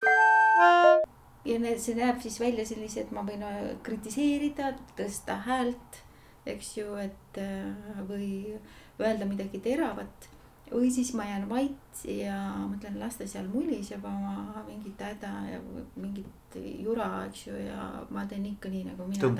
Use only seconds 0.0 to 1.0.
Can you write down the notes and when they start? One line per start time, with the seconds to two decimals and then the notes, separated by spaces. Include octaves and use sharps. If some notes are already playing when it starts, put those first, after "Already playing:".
0.03 A4 F#5 G6
0.17 A5
0.57 F4
0.84 D#5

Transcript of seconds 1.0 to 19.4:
ja see näeb siis välja sellise, et ma võin äh, kritiseerida, tõsta häält, eks ju, et äh, või öelda midagi teravat. või siis ma jään vait ja mõtlen, las ta seal muliseb oma mingit häda ja mingit jura, eks ju, ja ma teen ikka nii, nagu mina tahan.